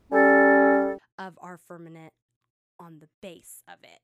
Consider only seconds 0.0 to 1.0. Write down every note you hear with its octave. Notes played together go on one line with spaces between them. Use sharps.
G3 C#4 A4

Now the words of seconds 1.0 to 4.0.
of our firmament on the base of it.